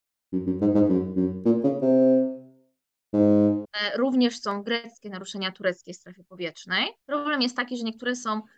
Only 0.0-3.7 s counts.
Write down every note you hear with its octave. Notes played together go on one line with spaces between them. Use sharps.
F#2
F#2
G#2
G#2
F#2
F#2
A#2
C#3
C3
G#2